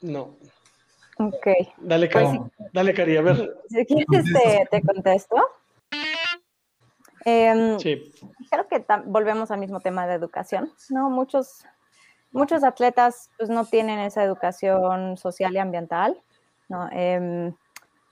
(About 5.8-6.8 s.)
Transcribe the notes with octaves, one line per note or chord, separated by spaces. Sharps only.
D4
D#4
E4
F4